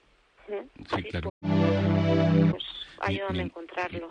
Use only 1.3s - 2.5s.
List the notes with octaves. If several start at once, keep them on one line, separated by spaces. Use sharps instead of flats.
G2 E3 D4
E4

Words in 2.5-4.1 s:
Pues ayúdame Mi- a encontrarlo.